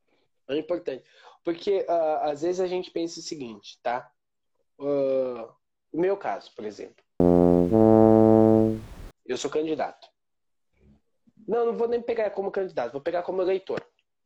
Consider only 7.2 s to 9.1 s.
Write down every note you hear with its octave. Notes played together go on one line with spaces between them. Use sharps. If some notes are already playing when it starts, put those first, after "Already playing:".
Already playing: F2
A2